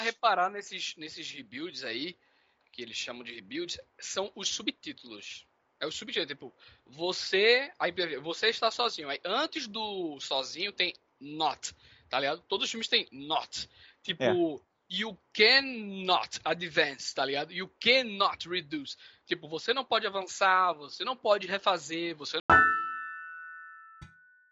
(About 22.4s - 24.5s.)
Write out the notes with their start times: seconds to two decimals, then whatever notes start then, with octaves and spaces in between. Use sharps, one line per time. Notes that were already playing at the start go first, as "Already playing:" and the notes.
22.50 E6 F#6 A6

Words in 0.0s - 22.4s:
a gente... reparar nesses, nesses rebuilds aí, que eles chamam de rebuilds, são os subtítulos. É o subtítulo, tipo, você, aí, você está sozinho. Aí antes do sozinho tem not, tá ligado? Todos os filmes têm not. Tipo, é. You cannot advance, tá ligado? You cannot reduce. Tipo, você não pode avançar, você não pode refazer, você